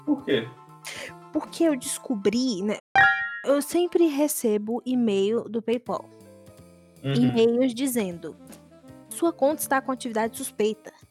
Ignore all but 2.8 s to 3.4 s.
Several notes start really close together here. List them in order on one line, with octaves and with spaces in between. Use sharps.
G5 A#6 G#6 F6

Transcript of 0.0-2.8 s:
Por quê? Porque eu descobri, né?